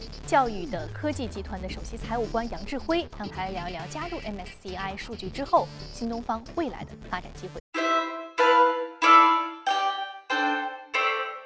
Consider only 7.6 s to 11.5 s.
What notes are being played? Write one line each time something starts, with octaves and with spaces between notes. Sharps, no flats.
E4 G4 C5 E5
E4 B4 F5 A5
E4 A4 D5 F5
G4 D5 G5
D4 A4 C5 G5
A3 C4 G4 D5